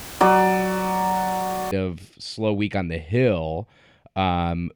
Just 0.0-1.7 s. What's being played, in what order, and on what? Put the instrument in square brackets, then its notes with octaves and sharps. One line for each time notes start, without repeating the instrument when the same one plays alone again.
[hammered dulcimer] F#3 D5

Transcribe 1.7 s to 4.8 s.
of slow week on the Hill. Um,